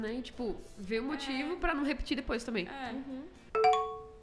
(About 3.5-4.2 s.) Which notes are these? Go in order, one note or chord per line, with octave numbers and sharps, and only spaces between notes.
A4
F#5
C#6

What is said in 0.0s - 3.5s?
né? E, tipo, vê o motivo pra não repetir depois também. É. Uhum.